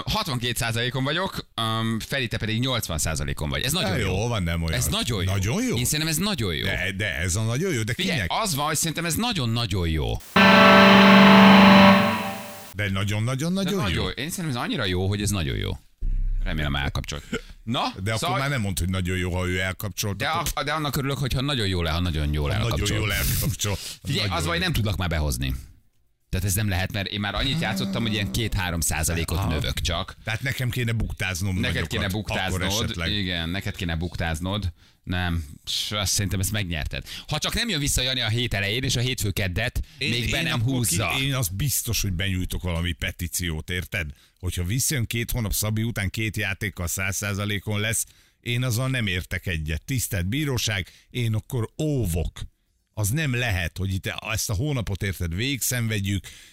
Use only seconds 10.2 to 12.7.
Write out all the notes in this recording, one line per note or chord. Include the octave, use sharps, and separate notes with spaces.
G3 A3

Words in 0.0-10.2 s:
62%-on vagyok, um, Feri, te pedig 80%-on vagy. Ez nagyon Na jó. jó, van, nem olyan. Ez nagyon jó. Nagyon jó? Én szerintem ez nagyon jó. De, de ez a nagyon jó, de Figyelj, kinek? az van, hogy szerintem ez nagyon-nagyon jó.